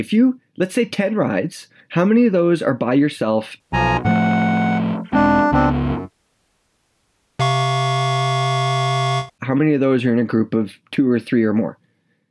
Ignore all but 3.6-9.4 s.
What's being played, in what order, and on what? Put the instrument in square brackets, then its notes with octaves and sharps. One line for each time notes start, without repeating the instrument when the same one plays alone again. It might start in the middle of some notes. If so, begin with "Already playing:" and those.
[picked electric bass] B1 [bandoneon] F3 G#5 A#5
[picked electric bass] A2 F3 A3 [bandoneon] F#5
[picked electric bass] E1 G#3 C4 [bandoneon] D4
[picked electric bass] C#2 B3 [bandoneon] C4 D4
[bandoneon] F#2
[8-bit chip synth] C3 F5 C#6